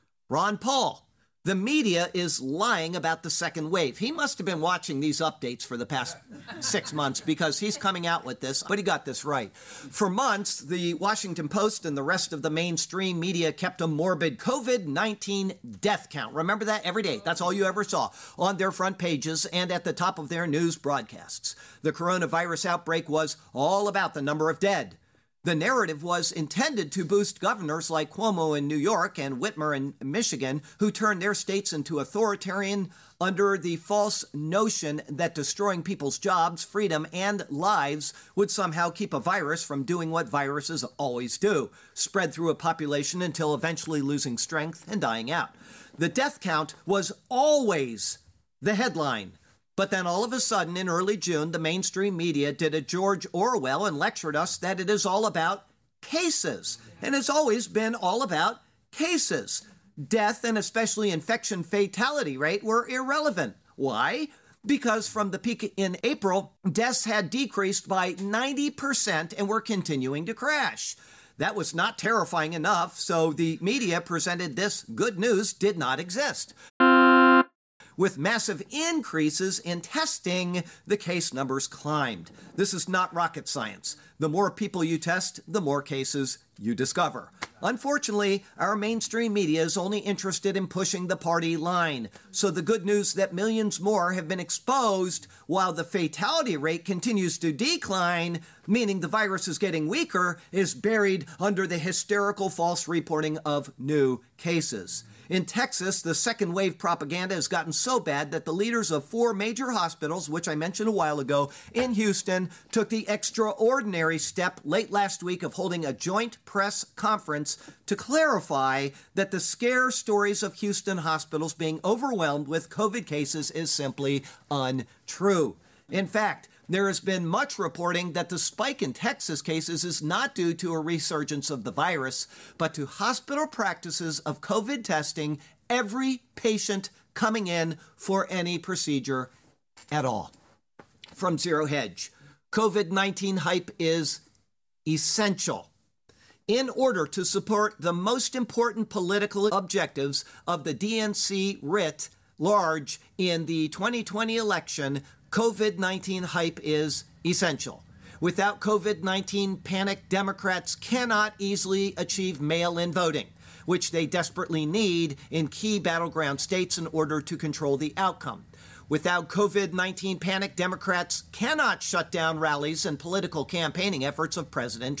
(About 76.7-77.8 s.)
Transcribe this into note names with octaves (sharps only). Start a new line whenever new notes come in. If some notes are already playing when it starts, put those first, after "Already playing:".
C4 F4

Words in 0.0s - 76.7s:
Ron Paul the media is lying about the second wave. He must have been watching these updates for the past six months because he's coming out with this, but he got this right. For months, the Washington Post and the rest of the mainstream media kept a morbid COVID 19 death count. Remember that every day? That's all you ever saw on their front pages and at the top of their news broadcasts. The coronavirus outbreak was all about the number of dead. The narrative was intended to boost governors like Cuomo in New York and Whitmer in Michigan, who turned their states into authoritarian under the false notion that destroying people's jobs, freedom, and lives would somehow keep a virus from doing what viruses always do spread through a population until eventually losing strength and dying out. The death count was always the headline. But then all of a sudden, in early June, the mainstream media did a George Orwell and lectured us that it is all about cases. And it's always been all about cases. Death and especially infection fatality rate were irrelevant. Why? Because from the peak in April, deaths had decreased by 90% and were continuing to crash. That was not terrifying enough, so the media presented this good news did not exist.